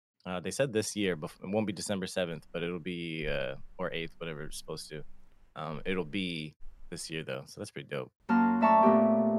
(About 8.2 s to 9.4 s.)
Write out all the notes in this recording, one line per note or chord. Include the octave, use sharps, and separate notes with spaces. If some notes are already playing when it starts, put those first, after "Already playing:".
F#2 F#3 A#3 A5 C6 F6
A3 D5 E5 A5 A#5 C#6
A#2 A3 B3 G4